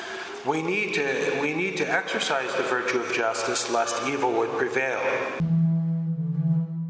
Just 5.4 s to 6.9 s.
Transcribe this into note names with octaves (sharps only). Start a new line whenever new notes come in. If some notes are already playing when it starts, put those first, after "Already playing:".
Already playing: E3
D3
E3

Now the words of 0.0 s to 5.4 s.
We need to, we need to exercise the virtue of justice lest evil would prevail.